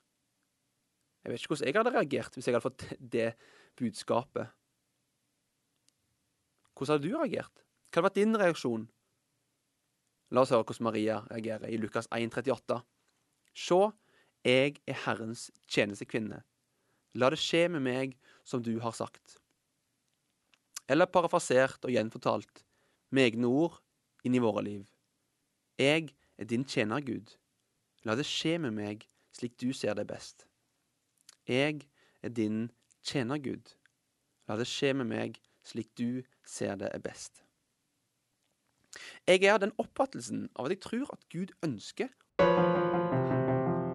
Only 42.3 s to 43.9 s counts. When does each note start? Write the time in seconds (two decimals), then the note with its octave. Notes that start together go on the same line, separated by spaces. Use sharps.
42.39 F3 B4 C#5
42.57 F3
42.75 F3
42.93 F3
43.12 C3
43.31 C3
43.48 C3
43.66 F3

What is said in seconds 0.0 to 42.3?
Jeg vet ikke hvordan jeg hadde reagert hvis jeg hadde fått det budskapet. Hvordan hadde du reagert? Hva hadde vært din reaksjon? La oss høre hvordan Maria reagerer i Lukas 1,38. Se, jeg er Herrens tjenestekvinne. La det skje med meg som du har sagt. Eller parafrasert og gjenfortalt med egne ord inn i våre liv. Jeg er din tjener, Gud. La det skje med meg slik du ser det best. Jeg er din tjener, Gud. La det skje med meg slik du ser det er best. Jeg er av den oppfattelsen av at jeg tror at Gud ønsker,